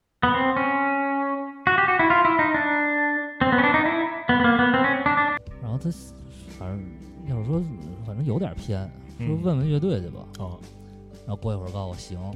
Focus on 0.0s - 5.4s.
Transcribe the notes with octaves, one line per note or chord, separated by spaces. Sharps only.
B3
C4
C#4
F#4
G4
F#4
E4
F4
E4
D#4
D4
C4
B3
C#4
D4
D#4
E4
B3
B3
A#3
B3
C4
C#4
D4
D4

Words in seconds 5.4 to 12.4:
然后他反正要是说反正有点偏，说嗯问问乐队去吧。哦然后过一会儿告诉我行，